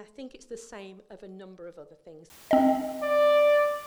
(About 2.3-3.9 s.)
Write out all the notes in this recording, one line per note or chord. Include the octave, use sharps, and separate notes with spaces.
C4 D#5
D5